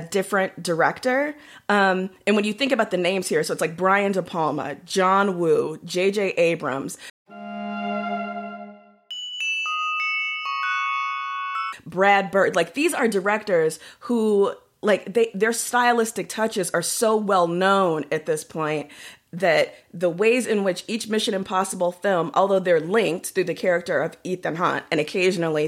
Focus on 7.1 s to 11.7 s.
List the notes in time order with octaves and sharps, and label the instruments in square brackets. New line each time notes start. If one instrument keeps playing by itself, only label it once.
[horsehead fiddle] G#3 F5
[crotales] F#7
E7
D#6
C#7
C#6
F#6
E6